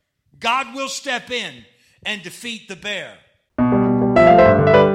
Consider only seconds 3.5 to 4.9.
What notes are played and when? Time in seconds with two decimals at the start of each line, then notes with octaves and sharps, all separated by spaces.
3.58 B2
3.72 G3
3.87 B2
4.01 G3
4.16 F3 E5
4.27 A3 F5
4.38 C5 E5
4.45 G2
4.59 D3
4.67 E5
4.74 G3 B4 D5